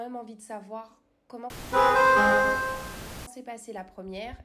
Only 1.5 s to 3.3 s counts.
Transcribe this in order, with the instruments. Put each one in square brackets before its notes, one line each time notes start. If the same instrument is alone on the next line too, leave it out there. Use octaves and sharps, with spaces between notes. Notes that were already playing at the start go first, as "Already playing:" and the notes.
[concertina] C4 G#4 B4
C5
G#3 C4 G#4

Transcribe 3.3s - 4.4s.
s'est passée la première